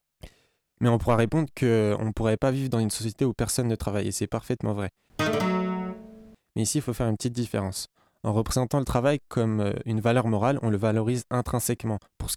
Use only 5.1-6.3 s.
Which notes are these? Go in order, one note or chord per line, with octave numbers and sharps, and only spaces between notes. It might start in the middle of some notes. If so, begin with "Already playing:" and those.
D#3
A3
D3
F#3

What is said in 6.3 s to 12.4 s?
Mais ici, il faut faire une petite différence. En représentant le travail comme euh, une valeur morale, on le valorise intrinsèquement, pour ce